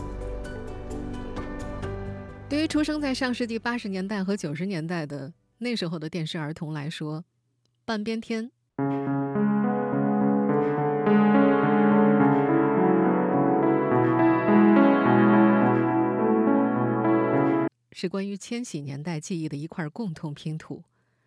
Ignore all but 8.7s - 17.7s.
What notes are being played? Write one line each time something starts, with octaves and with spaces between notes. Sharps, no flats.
C#3
C#3
G#3
B3
C#3
C#3
D3
D3
G#3
C#4
D3
D3
C#3
E4
F#3
B3
C#3
E4
B2
E4
G#3
C#4
B2
E4
B2
E4
A3
C#4
B2
E4
C#3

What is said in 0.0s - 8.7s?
对于出生在上世纪八十年代和九十年代的那时候的电视儿童来说，《半边天》